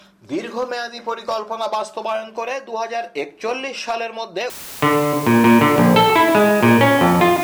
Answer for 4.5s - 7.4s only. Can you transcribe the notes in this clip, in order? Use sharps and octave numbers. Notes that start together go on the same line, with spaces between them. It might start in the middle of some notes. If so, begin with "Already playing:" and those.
D3
A#2
A#2
D3
A#1
A4
E4
G#3
A#2
C#4
F2
F4